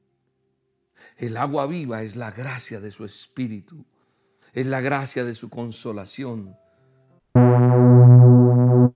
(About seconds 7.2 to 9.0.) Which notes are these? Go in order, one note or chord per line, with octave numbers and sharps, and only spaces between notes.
B2